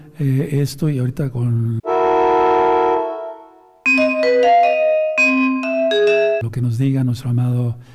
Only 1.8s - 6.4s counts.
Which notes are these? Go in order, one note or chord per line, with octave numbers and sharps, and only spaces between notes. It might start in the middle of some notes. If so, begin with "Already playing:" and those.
E4 F#4 A4 A#4 E5
C4
D#5
B4
F5
D#5
C4
E5
G#4
E5